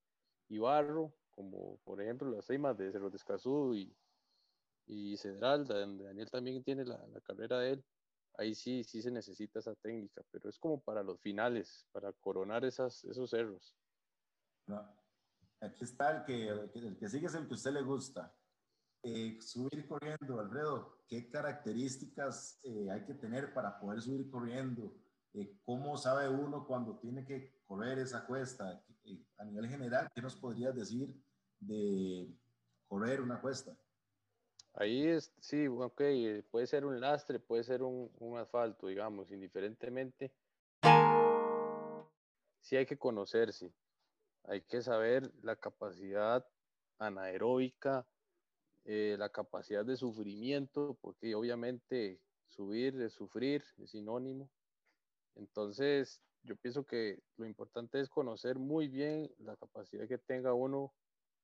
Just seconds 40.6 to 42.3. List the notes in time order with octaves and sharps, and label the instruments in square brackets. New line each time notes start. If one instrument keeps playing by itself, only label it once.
[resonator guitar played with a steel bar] D#3 G#3 A#3 A#4 G#5 A5